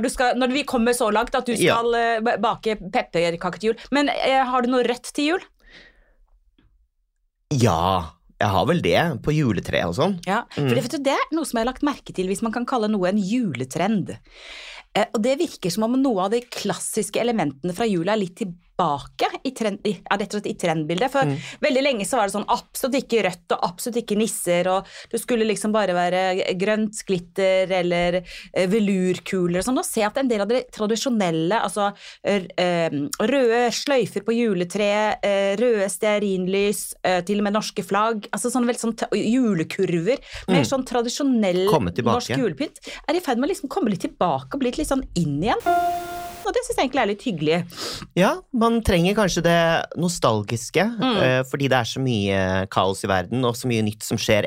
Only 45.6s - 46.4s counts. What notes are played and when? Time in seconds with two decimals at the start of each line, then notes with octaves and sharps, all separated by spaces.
45.66 F4